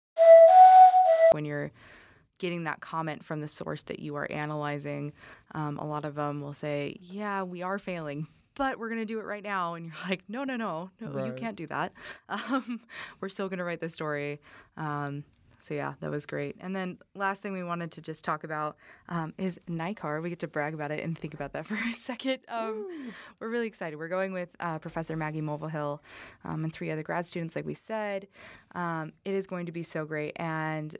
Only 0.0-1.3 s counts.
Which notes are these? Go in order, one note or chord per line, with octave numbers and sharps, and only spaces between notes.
E5
F#5
E5